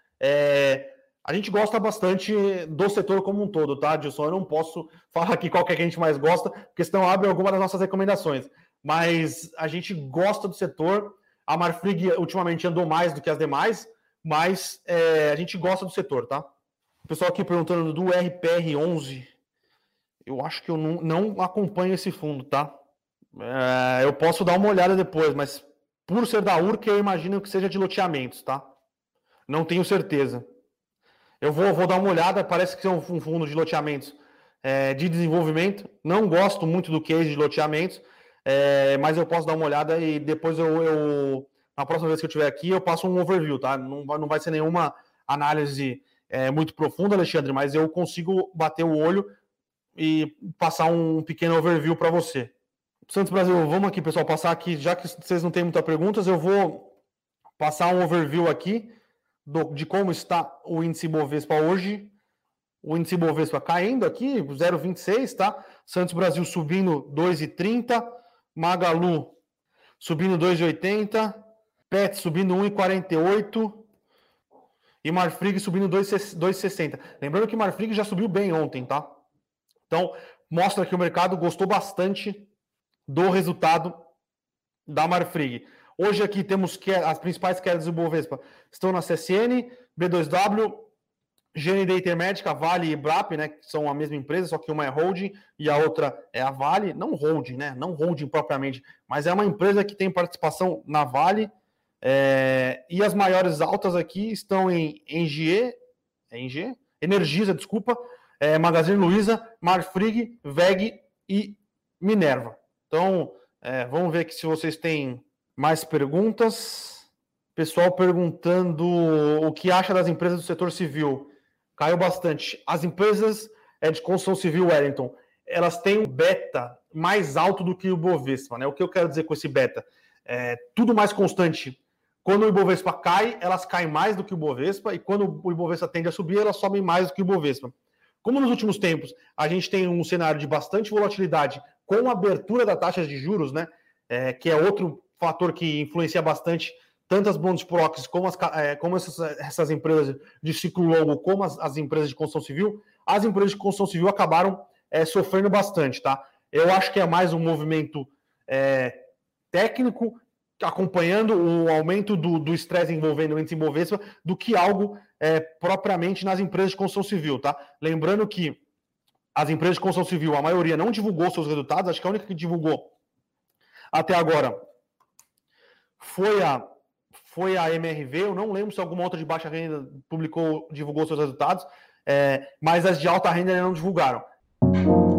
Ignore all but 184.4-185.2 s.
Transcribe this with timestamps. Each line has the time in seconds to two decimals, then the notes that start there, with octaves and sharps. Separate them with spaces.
184.62 F#2
184.84 F3 A#3 D#4